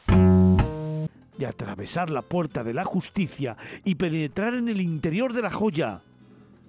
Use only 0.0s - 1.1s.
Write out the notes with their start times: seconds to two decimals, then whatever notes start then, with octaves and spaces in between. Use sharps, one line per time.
0.08 F#2 F#3
0.59 D#3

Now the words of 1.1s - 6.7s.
de atravesar la puerta de la justicia y penetrar en el interior de la joya.